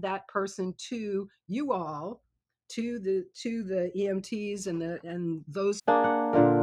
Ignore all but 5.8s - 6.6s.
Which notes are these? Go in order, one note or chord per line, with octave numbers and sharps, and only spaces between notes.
A#3 D4 G#4
F#5
A#2 D3 F4 A#4